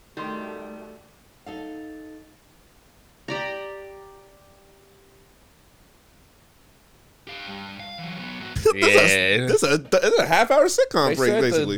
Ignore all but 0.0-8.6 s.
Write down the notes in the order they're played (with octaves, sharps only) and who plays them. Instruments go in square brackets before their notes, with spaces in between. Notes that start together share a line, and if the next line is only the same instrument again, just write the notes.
[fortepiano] D#3 C6 [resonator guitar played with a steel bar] G3 [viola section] A3 F#4
[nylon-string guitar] D#4 A4 F5
[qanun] G4 D5 A#5
[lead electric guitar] G4 F5
G2
F5
E3 F#3
F#3 B3
G#2 F#4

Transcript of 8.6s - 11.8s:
that's, Yeah. a, that's a that's a half hour sitcom They break basically.